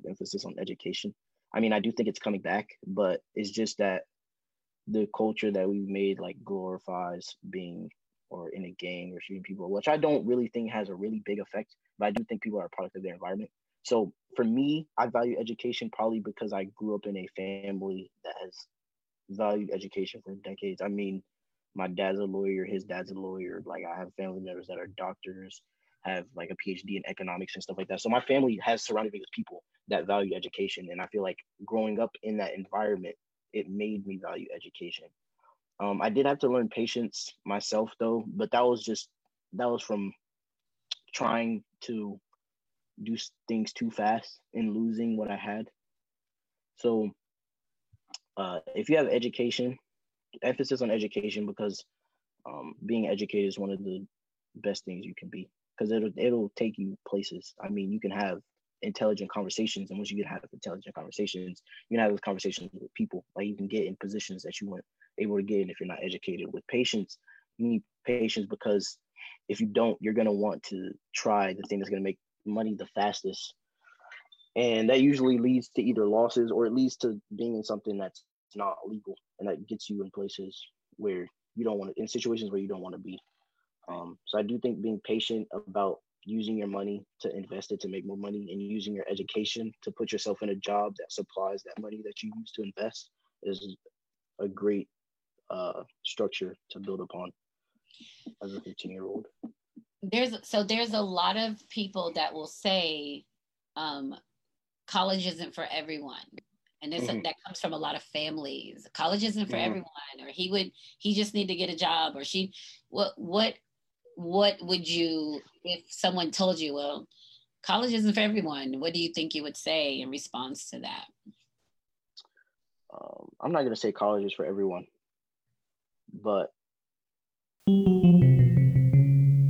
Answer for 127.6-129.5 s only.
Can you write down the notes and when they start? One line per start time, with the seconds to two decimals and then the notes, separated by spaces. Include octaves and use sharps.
127.67 G3
127.86 F#3
128.03 F3
128.22 C3
128.39 B2
128.57 C3
128.76 C3
128.93 C#3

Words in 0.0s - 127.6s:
emphasis on education. I mean, I do think it's coming back, but it's just that the culture that we've made like glorifies being or in a gang or shooting people, which I don't really think has a really big effect, but I do think people are a product of their environment. So for me, I value education probably because I grew up in a family that has valued education for decades. I mean, my dad's a lawyer, his dad's a lawyer. Like I have family members that are doctors, have like a PhD in economics and stuff like that. So my family has surrounded me with people that value education. And I feel like growing up in that environment, it made me value education. Um, I did have to learn patience myself though, but that was just that was from trying to do things too fast and losing what I had. So uh, if you have education, emphasis on education because um, being educated is one of the best things you can be because it'll it'll take you places. I mean, you can have intelligent conversations, and once you can have intelligent conversations, you can have those conversations with people. Like you can get in positions that you weren't able to get in if you're not educated. With patience, you need patience because if you don't, you're gonna want to try the thing that's gonna make money the fastest, and that usually leads to either losses or it leads to being in something that's not legal and that gets you in places where you don't want to in situations where you don't want to be um, so I do think being patient about using your money to invest it to make more money and using your education to put yourself in a job that supplies that money that you use to invest is a great uh, structure to build upon as a 15 year old. There's so there's a lot of people that will say um, college isn't for everyone and this mm-hmm. that comes from a lot of families college isn't for mm-hmm. everyone or he would he just need to get a job or she what what what would you if someone told you well college isn't for everyone what do you think you would say in response to that um, i'm not going to say college is for everyone but